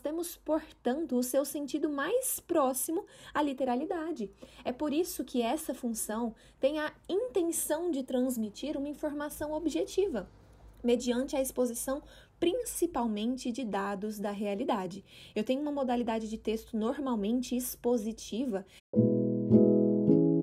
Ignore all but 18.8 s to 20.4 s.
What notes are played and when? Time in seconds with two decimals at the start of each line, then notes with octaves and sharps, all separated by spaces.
18.93 B2 G#3 E4 B4
19.50 B2 G#3 E4 B4
20.07 E3 C#4 E4 G#4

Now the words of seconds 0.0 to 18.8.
temos, portanto, o seu sentido mais próximo à literalidade. É por isso que essa função tem a intenção de transmitir uma informação objetiva mediante a exposição principalmente de dados da realidade. Eu tenho uma modalidade de texto normalmente expositiva